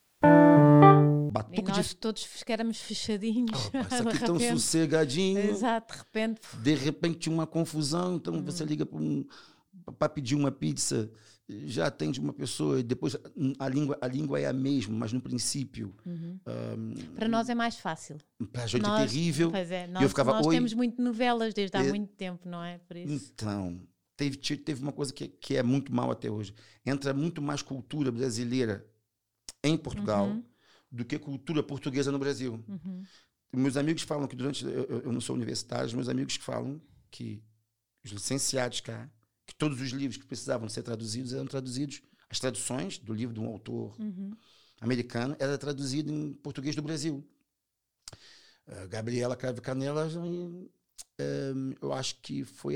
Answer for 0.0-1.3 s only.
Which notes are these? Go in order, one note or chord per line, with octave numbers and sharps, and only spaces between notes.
E3 D4
D3
G4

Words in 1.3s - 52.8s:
batuque nós de. todos que éramos fechadinhos. Oh, isso aqui de tão repente. sossegadinho. Exato, de repente. De repente tinha uma confusão, então Uhum. você liga para um, para pedir uma pizza, já atende uma pessoa, e depois a língua, a língua é a mesma, mas no princípio, Para nós é mais fácil. para a gente é Nós- terrível. Pois é, nós, eu ficava, nós temos muito novelas desde há É. muito tempo, não é? Por isso. Então, teve, te- teve uma coisa que, que é muito mal até hoje. Entra muito mais cultura brasileira em Portugal Uhum. do que cultura portuguesa no Brasil. Meus amigos falam que durante. Eu, eu- não sou universitário, meus amigos que falam que os licenciados cá, que todos os livros que precisavam ser traduzidos eram traduzidos. As traduções do livro de um autor americano era traduzido em português do Brasil. Uh, Gabriela Cravo Canela hum, eu acho que foi